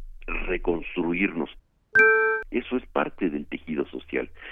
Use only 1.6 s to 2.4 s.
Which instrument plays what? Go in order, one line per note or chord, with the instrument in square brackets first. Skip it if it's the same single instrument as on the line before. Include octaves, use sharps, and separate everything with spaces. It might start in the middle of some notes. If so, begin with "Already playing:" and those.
[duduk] A4 [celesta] G6 D7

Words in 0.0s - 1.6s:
reconstruirnos.